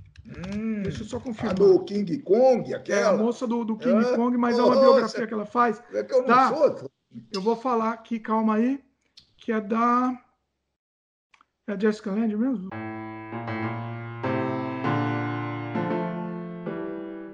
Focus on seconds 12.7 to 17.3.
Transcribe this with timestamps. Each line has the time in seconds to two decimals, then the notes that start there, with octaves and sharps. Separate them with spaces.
12.72 A2
13.32 A#2
13.47 A2
13.62 A#2
14.23 A2 C3
14.84 A#2 D3
15.75 D3 F3
15.90 F3 A3
16.66 E3 G3